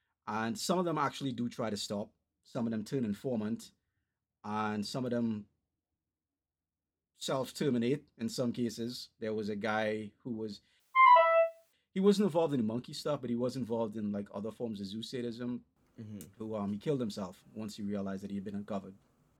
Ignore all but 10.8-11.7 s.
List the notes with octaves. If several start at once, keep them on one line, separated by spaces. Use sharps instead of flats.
C6
B5
E5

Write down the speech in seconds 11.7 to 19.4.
he wasn't involved in the monkey stuff, but he was involved in like other forms of zoo sadism. Mm-hmm. Who um he killed himself once he realized that he had been uncovered.